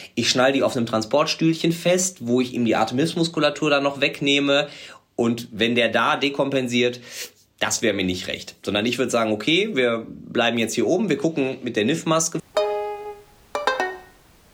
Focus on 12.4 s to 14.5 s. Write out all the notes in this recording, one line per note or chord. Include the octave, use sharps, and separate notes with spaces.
G#4 D#5
D5
C5
F#4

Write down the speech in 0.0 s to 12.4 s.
Ich schnall die auf einem Transportstühlchen fest, wo ich ihm die Atemhilfsmuskulatur dann noch wegnehme. Und wenn der da dekompensiert, das wäre mir nicht recht. Sondern ich würde sagen, okay, wir bleiben jetzt hier oben, wir gucken mit der NIF-Maske,